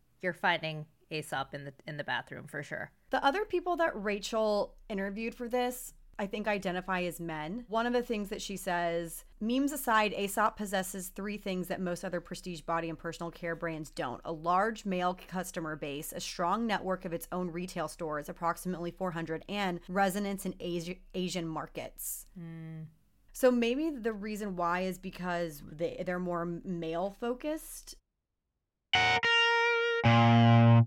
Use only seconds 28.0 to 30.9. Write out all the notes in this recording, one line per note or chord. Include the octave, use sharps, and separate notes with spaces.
A#4 F#5
A#4
A#2